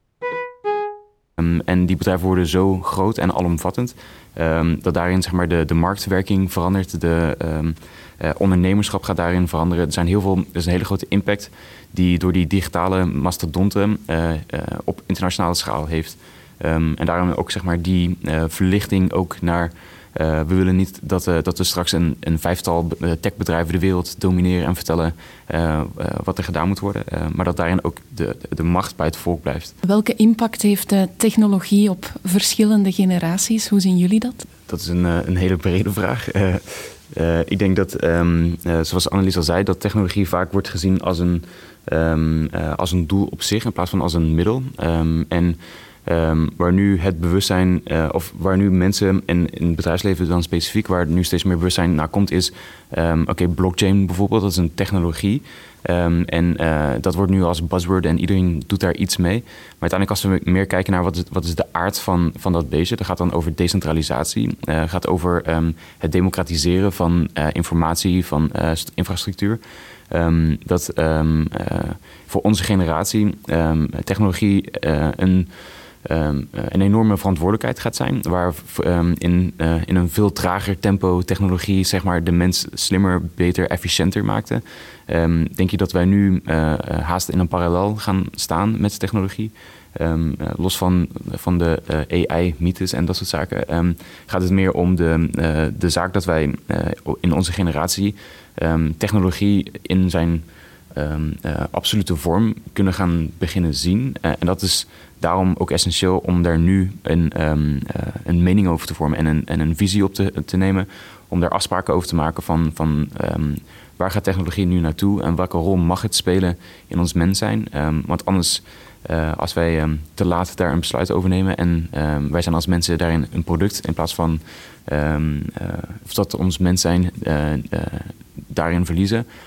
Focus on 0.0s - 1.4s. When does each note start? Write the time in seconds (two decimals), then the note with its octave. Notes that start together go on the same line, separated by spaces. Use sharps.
0.22 B4
0.65 G#4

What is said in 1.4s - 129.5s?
en die bedrijven worden zo groot en alomvattend. dat daarin zeg maar, de, de marktwerking verandert. De, uh, ondernemerschap gaat daarin veranderen. Er, zijn heel veel, er is een hele grote impact die door die digitale mastodonten uh, op internationale schaal heeft. Um, en daarom ook zeg maar, die verlichting ook naar. we willen niet dat, dat er straks een, een vijftal techbedrijven de wereld domineren en vertellen wat er gedaan moet worden. maar dat daarin ook de, de macht bij het volk blijft. Welke impact heeft de technologie op verschillende generaties? Hoe zien jullie dat? Dat is een, een hele brede vraag. Uh, ik denk dat, um, uh, zoals Annelies al zei, dat technologie vaak wordt gezien als een, um, uh, als een doel op zich in plaats van als een middel. Um, en waar nu het bewustzijn, of waar nu mensen en in het bedrijfsleven dan specifiek, waar nu steeds meer bewustzijn naar komt, is: oké, blockchain bijvoorbeeld, dat is een technologie. Um, en uh, dat wordt nu als buzzword en iedereen doet daar iets mee. Maar uiteindelijk als we meer kijken naar wat is, wat is de aard van, van dat beestje... dat gaat dan over decentralisatie. Uh, gaat over het democratiseren van informatie, van infrastructuur. Dat voor onze generatie technologie een um, een enorme verantwoordelijkheid gaat zijn. Waar um, in, uh, in een veel trager tempo technologie zeg maar, de mens slimmer, beter, efficiënter maakte. Um, denk je dat wij nu uh, haast in een parallel gaan staan met technologie? Los van, van de AI-mythes en dat soort zaken, gaat het meer om de, de zaak dat wij in onze generatie technologie in zijn absolute vorm kunnen gaan beginnen zien. en dat is daarom ook essentieel om daar nu een, um, een mening over te vormen en een, en een visie op te, te nemen. Om daar afspraken over te maken van, van um, waar gaat technologie nu naartoe en welke rol mag het spelen in ons mens zijn. Um, want anders, als wij te laat daar een besluit over nemen en wij zijn als mensen daarin een product in plaats van uh, of ons mens zijn daarin verliezen,